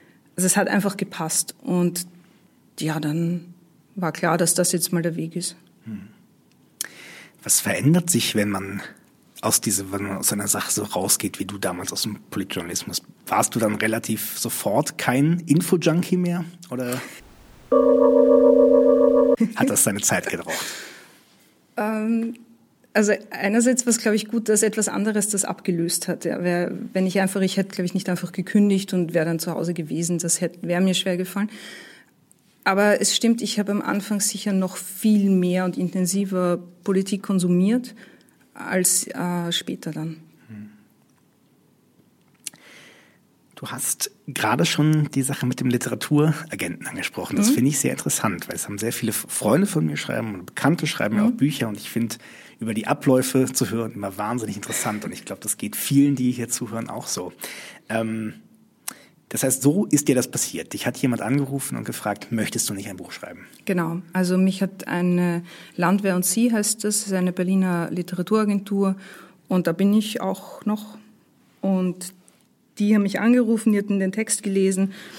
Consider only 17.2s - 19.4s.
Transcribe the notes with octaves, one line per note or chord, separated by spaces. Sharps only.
C4 A#4 B4 C#5 D5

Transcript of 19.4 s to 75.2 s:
hat das seine Zeit gebraucht? ähm, also einerseits war es, glaube ich, gut, dass etwas anderes das abgelöst hat. Ja, wär, wenn ich einfach, ich hätte, glaube ich, nicht einfach gekündigt und wäre dann zu Hause gewesen, das wäre mir schwer gefallen. Aber es stimmt, ich habe am Anfang sicher noch viel mehr und intensiver Politik konsumiert als äh, später dann. Du hast gerade schon die Sache mit dem Literaturagenten angesprochen. Das mhm. finde ich sehr interessant, weil es haben sehr viele Freunde von mir schreiben und Bekannte schreiben mhm. ja auch Bücher und ich finde über die Abläufe zu hören immer wahnsinnig interessant und ich glaube, das geht vielen, die hier zuhören, auch so. Ähm, das heißt, so ist dir das passiert. Dich hat jemand angerufen und gefragt, möchtest du nicht ein Buch schreiben? Genau. Also mich hat eine Landwehr und Sie heißt das, ist eine Berliner Literaturagentur und da bin ich auch noch und die haben mich angerufen, die hatten den Text gelesen.